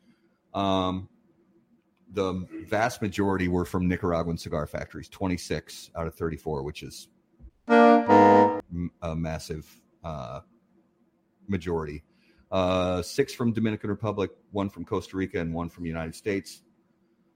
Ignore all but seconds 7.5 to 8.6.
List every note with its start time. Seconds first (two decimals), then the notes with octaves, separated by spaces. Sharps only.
7.70 A#3 D4
8.09 G#2 A#3 B3 A#5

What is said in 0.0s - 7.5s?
um, the vast majority were from Nicaraguan cigar factories, 26 out of 34, which is